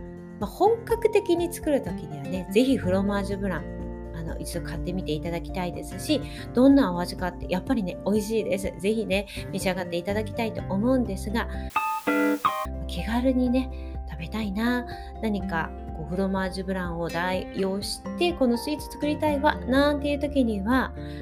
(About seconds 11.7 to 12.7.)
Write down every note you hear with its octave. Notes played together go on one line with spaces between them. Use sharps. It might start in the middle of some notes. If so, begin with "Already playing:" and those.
A5 D#6
G#3 D4 B4 E5 F6
D#5 G5 C6 C#6 D#6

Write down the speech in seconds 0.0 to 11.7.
まあ、本格的に作る時にはね是非フロマージュブランあの一度買ってみていただきたいですしどんなお味かってやっぱりね美味しいです是非ね召し上がっていただきたいと思うんですが